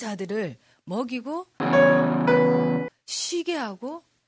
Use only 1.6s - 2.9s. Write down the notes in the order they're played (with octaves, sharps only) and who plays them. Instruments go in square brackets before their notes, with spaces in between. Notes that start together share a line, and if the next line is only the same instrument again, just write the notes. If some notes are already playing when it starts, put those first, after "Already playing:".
Already playing: [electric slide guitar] E2 C#3 F#3
[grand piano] C#5
B4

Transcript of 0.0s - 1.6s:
자들을 먹이고